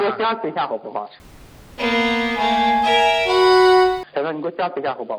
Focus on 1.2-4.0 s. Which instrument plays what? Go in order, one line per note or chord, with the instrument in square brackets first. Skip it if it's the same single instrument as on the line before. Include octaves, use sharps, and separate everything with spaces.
[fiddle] A#3 B3
[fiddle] A3 A#3 [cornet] G#5
[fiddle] A#4 E5
[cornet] F#4 [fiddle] F#5 B5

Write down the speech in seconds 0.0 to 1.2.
我加持一下好不好？